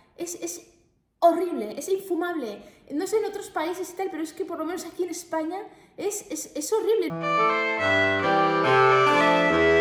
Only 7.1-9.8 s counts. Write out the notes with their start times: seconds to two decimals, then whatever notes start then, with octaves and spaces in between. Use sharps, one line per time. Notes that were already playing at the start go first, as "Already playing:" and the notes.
Already playing: E3
7.21 D5
7.36 A3 E4 A4
7.50 C5
7.79 G2 E5
8.21 E3 G3 C4 G4 D5
8.64 C3 A4
8.92 D5
9.07 F3 A3 D4
9.21 E5
9.49 E2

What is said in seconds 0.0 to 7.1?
es, es horrible, es infumable. No sé en otros países y tal, pero es que por lo menos aquí en España es, es, es horrible.